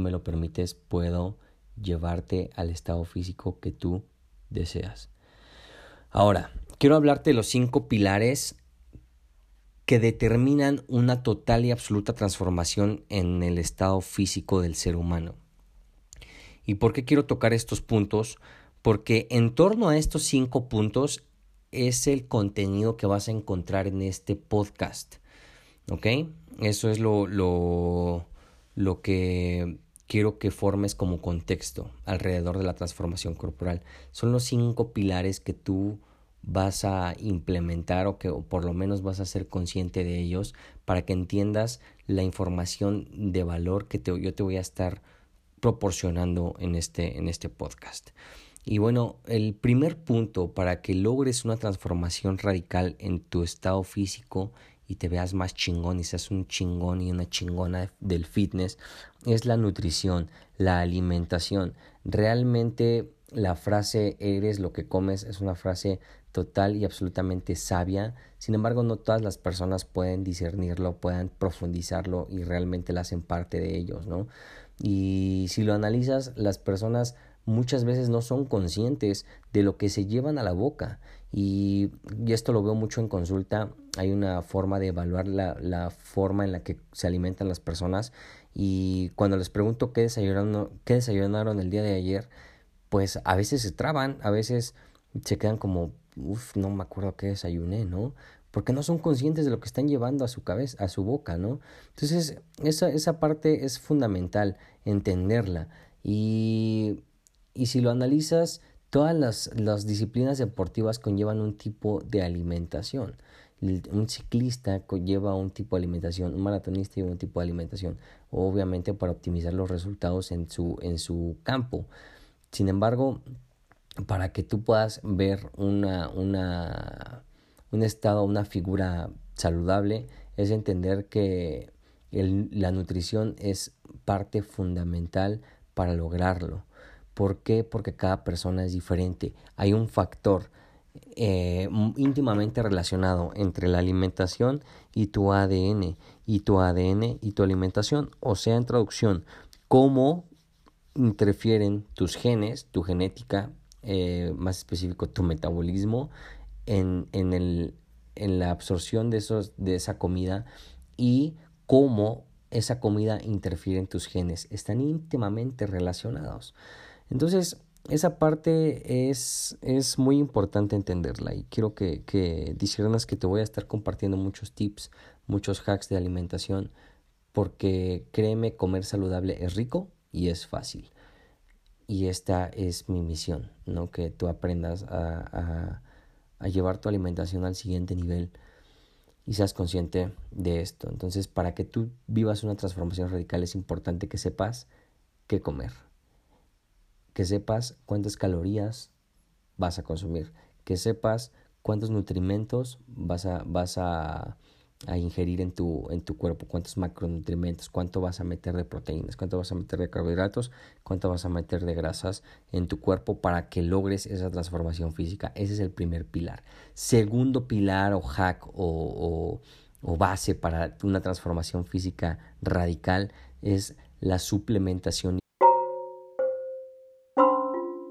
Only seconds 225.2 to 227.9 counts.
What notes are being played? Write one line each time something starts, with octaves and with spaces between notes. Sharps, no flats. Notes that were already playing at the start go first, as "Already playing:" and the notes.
F#4 C5 C#5 A#5
C5
C#4 D4 C5 B5 C6 E6
F4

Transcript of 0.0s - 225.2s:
me lo permites, puedo llevarte al estado físico que tú deseas. Ahora, quiero hablarte de los cinco pilares que determinan una total y absoluta transformación en el estado físico del ser humano. ¿Y por qué quiero tocar estos puntos? Porque en torno a estos cinco puntos es el contenido que vas a encontrar en este podcast. ¿Ok? Eso es lo, lo, lo que quiero que formes como contexto alrededor de la transformación corporal. Son los cinco pilares que tú vas a implementar o que por lo menos vas a ser consciente de ellos para que entiendas la información de valor que te, yo te voy a estar proporcionando en este, en este podcast. Y bueno, el primer punto para que logres una transformación radical en tu estado físico y te veas más chingón y seas un chingón y una chingona del fitness es la nutrición, la alimentación. Realmente la frase eres lo que comes es una frase total y absolutamente sabia. Sin embargo, no todas las personas pueden discernirlo, puedan profundizarlo y realmente la hacen parte de ellos, ¿no? Y si lo analizas, las personas muchas veces no son conscientes de lo que se llevan a la boca. Y, esto lo veo mucho en consulta. Hay una forma de evaluar la, la, forma en la que se alimentan las personas. Y cuando les pregunto qué desayunaron, qué desayunaron el día de ayer, pues a veces se traban, a veces se quedan como, uff, no me acuerdo qué desayuné, ¿no? Porque no son conscientes de lo que están llevando a su cabeza, a su boca, ¿no? Entonces, esa, esa parte es fundamental, entenderla. Y, y si lo analizas, todas las, las disciplinas deportivas conllevan un tipo de alimentación un ciclista lleva un tipo de alimentación, un maratonista lleva un tipo de alimentación, obviamente para optimizar los resultados en su, en su campo. Sin embargo, para que tú puedas ver una, una, un estado, una figura saludable, es entender que la nutrición es parte fundamental para lograrlo. ¿Por qué? Porque cada persona es diferente. Hay un factor eh, íntimamente relacionado entre la alimentación y tu ADN, y tu ADN y tu alimentación. O sea, en traducción, cómo interfieren tus genes, tu genética, eh, más específico tu metabolismo, en, en, el, en la absorción de, esos, de esa comida y cómo esa comida interfiere en tus genes. Están íntimamente relacionados. Entonces, esa parte es, es muy importante entenderla y quiero que, que que te voy a estar compartiendo muchos tips, muchos hacks de alimentación, porque créeme, comer saludable es rico y es fácil. Y esta es mi misión, ¿no? Que tú aprendas a, a, llevar tu alimentación al siguiente nivel y seas consciente de esto. Entonces, para que tú vivas una transformación radical es importante que sepas qué comer, que sepas cuántas calorías vas a consumir, que sepas cuántos nutrimentos vas a, vas a, a ingerir en tu, en tu cuerpo, cuántos macronutrientes, cuánto vas a meter de proteínas, cuánto vas a meter de carbohidratos, cuánto vas a meter de grasas en tu cuerpo para que logres esa transformación física. Ese es el primer pilar. Segundo pilar o hack o, o, base para una transformación física radical es la suplementación